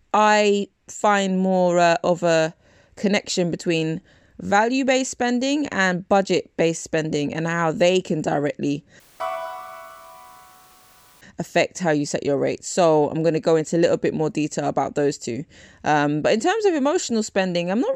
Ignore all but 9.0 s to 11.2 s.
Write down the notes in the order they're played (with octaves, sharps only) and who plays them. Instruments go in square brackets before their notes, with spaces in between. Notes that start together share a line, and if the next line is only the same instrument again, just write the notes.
[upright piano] E5 F#5 B5 C#6 D6 E6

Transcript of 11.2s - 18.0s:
affect how you set your rates. So, I'm going to go into a little bit more detail about those two. Um, but in terms of emotional spending, I'm not